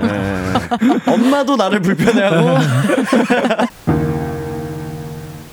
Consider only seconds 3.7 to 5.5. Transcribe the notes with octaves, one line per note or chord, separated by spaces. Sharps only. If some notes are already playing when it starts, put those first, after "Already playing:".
F#1 D#2